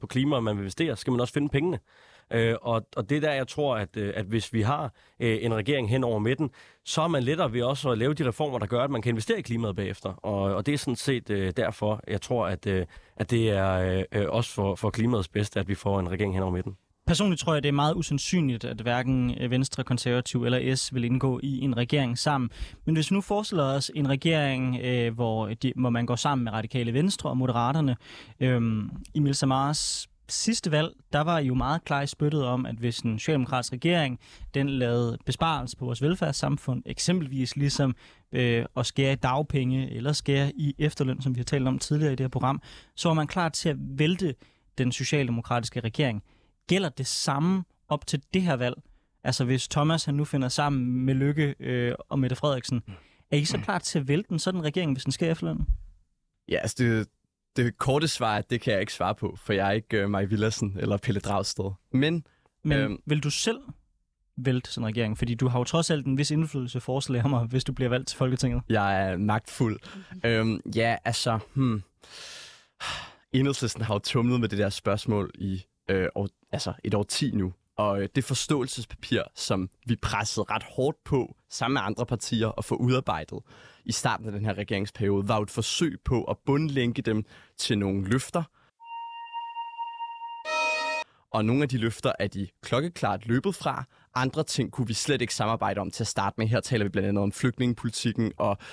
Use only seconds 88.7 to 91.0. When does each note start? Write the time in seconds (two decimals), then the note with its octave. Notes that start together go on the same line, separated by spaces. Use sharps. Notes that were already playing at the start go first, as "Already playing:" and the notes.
88.81 A#5
90.47 D#5 A#5 E6